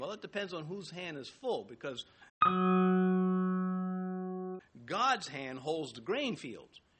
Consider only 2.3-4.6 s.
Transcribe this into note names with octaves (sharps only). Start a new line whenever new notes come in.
F#3 D#6